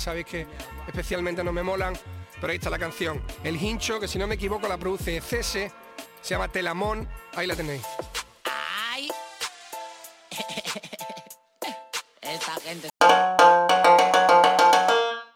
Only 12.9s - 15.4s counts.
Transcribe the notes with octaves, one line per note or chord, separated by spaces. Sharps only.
F3
F#3
F3
F#3
F3
F#3
F#3
F3
F#3
F3
F#3
A#3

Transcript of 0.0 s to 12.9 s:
sabéis que especialmente no me molan. Pero ahí está la canción. El Hincho, que si no me equivoco la produce Cese, se llama Telamón, ahí la tenéis. Gente